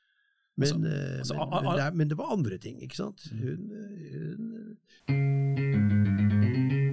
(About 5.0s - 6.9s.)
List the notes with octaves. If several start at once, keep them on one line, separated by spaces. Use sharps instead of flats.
C#3
C#3
G#2
G#2
G2
G#2
G#2
B2
C3
C#3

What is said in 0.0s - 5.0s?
Men, Altså- eh, altså, men, men, det, men det var andre ting, ikke sant. Hun, hun,